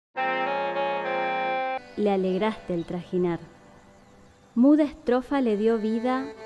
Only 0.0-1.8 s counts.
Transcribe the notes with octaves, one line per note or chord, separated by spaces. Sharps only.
A#2 F3 G#3 C4
C#4
C#4
C4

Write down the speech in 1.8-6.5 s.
le alegraste el trajinar. Muda estrofa le dio vida